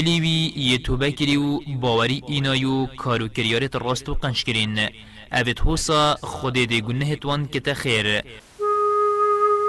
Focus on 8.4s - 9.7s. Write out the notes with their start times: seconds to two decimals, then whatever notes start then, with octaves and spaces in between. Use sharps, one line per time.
8.59 G#4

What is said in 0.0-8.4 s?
و باوری اینایو کارو کریارت راست و قنش کرین اوید حوصا خود ده گنه توان کتا خیر